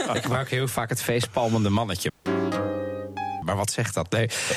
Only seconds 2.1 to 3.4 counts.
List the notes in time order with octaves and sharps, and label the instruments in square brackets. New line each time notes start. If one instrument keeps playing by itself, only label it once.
[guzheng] G#2 [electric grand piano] F#3 C#4 E4 [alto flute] G4
[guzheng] G2 C#4 G#4 [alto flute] C5 [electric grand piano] D#5
[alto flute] G5 [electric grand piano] G#5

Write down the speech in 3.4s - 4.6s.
Maar wat zegt dat? Nee.